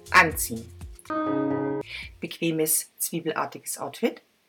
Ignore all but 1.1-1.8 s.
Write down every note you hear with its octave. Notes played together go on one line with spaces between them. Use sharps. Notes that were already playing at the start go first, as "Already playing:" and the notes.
Already playing: D#4
C#3
C#3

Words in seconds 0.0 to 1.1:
Anziehen.